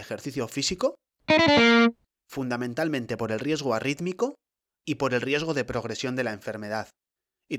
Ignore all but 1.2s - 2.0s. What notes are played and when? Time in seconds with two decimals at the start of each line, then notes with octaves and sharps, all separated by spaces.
1.30 D#4
1.39 E4
1.48 D4
1.57 A#3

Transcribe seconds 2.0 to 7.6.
fundamentalmente por el riesgo arrítmico, y por el riesgo de progresión de la enfermedad. Y